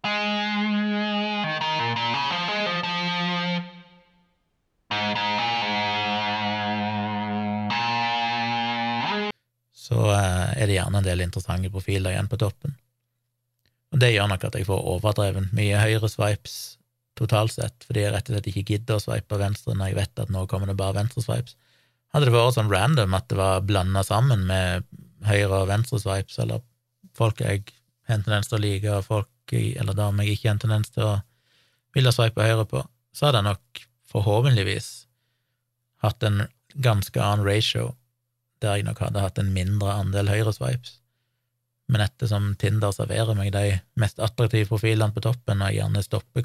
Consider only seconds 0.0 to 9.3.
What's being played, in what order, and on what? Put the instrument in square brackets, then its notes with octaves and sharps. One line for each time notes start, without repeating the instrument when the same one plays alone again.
[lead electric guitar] G#3
D#3
D#3
A#2
A#2
C#3
F3
G#3
F3
F3
G#2
G#2
A#2
G#2
A#2
G#3